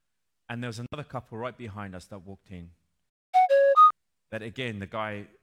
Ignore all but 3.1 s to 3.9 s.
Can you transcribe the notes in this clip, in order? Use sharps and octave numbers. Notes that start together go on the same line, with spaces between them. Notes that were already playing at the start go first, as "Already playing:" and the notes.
F#5
C#5
D#6